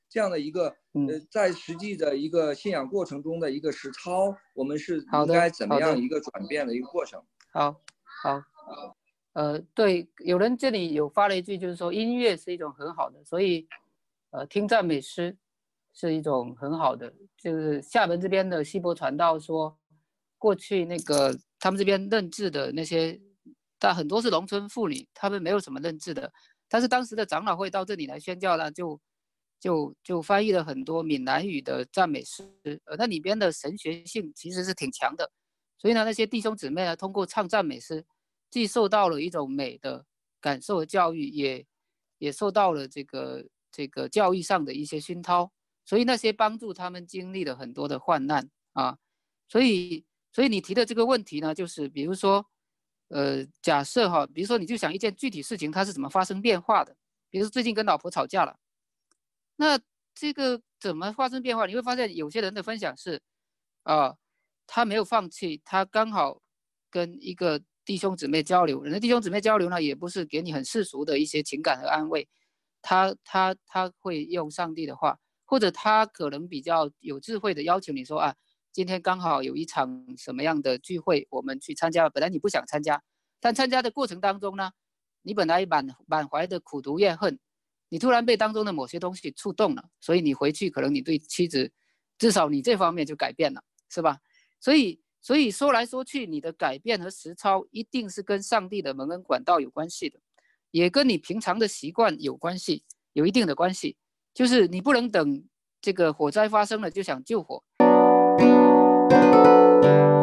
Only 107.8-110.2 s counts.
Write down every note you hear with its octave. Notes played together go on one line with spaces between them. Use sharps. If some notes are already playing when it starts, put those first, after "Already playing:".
Already playing: F#3 B3 D4 D5
F#3 B3 D4
F#3 B3 D4 C5
B4
A4
B4
D3 G3 D4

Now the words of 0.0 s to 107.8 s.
这样的一个呃，在实际的一个信仰过程中的一个实操，我们是应该怎么样一个转变的一个过程？好，好，呃，对，有人这里有发了一句，就是说音乐是一种很好的，所以呃，听赞美诗是一种很好的。就是厦门这边的西伯传道说，过去那个他们这边认字的那些，但很多是农村妇女，他们没有什么认字的，但是当时的长老会到这里来宣教呢，就。就就翻译了很多闽南语的赞美诗，呃，那里边的神学性其实是挺强的，所以呢，那些弟兄姊妹呢，通过唱赞美诗，既受到了一种美的感受和教育，也也受到了这个这个教育上的一些熏陶，所以那些帮助他们经历了很多的患难啊，所以所以你提的这个问题呢，就是比如说，呃，假设哈，比如说你就想一件具体事情它是怎么发生变化的，比如说最近跟老婆吵架了。那这个怎么发生变化？你会发现有些人的分享是，啊，他没有放弃，他刚好跟一个弟兄姊妹交流，人家弟兄姊妹交流呢，也不是给你很世俗的一些情感和安慰，他他他会用上帝的话，或者他可能比较有智慧的邀请你说啊，今天刚好有一场什么样的聚会，我们去参加。本来你不想参加，但参加的过程当中呢，你本来满满怀的苦毒怨恨，你突然被当中的某些东西触动了，所以你回去可能你对妻子，至少你这方面就改变了，是吧？所以所以说来说去，你的改变和实操一定是跟上帝的蒙恩管道有关系的。也跟你平常的习惯有关系，有一定的关系。就是你不能等这个火灾发生了就想救火，